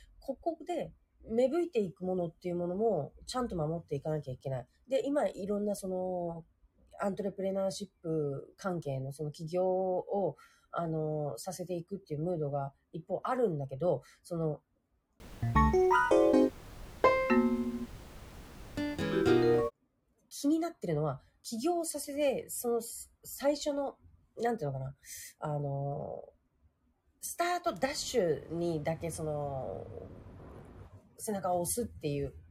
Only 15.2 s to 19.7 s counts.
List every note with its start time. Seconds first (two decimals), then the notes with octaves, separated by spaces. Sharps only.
15.43 A#2
15.55 C2 D3 A3 A5 C#6 A#6
15.73 F#4
15.91 A#5 B5 D#6 F6 F#6
16.11 E4 F#4 G#4 C5 D5
16.33 C4 D#4 F#4 G#4 C5
17.04 C5
17.30 A#3 B3 F#4
18.77 D4
18.98 E3 G#3 C#4
19.12 E4 F#4 G4
19.26 B2 A#3 D#4 F4
19.42 A#4
19.54 D5 C#6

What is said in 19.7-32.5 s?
気になってるのは、起業させて、その最初のなんていうのかな、あの、スタートダッシュにだけその、背中を押すっていう